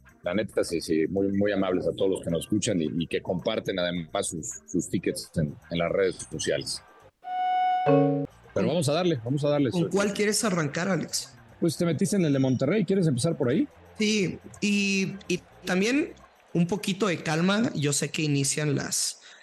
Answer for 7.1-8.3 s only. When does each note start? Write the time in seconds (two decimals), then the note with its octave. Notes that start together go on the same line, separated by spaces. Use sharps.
7.27 F#5
7.86 D3 C#4 A4 A#4 C#5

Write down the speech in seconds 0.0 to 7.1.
La neta, sí, sí, muy, muy amables a todos los que nos escuchan y, y que comparten además sus, sus tickets en, en las redes sociales.